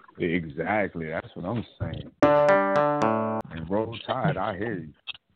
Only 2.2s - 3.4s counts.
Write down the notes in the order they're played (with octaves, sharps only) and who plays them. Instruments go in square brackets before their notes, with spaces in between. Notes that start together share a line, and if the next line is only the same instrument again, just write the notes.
[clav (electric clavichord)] D3 [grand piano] D4
[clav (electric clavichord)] G3
D3
A2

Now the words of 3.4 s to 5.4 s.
And roll tide, I hear you.